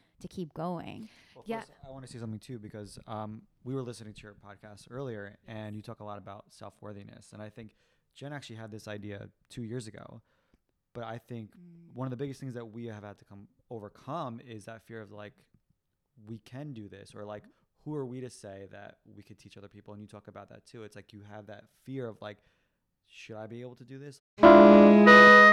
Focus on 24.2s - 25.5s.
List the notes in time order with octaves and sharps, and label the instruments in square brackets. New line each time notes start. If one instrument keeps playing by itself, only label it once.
[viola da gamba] G#3 [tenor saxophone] D4 [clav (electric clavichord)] E4 F4
[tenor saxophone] B4 [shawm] D#5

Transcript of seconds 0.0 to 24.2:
to keep going Well, Yeah. first, I want to say something too because um, we were listening to your podcast earlier, and you talk a lot about self worthiness, and I think Jen actually had this idea two years ago, but I think one of the biggest things that we have had to come overcome is that fear of like we can do this, or like who are we to say that we could teach other people? And you talk about that too. It's like you have that fear of like, should I be able to do this?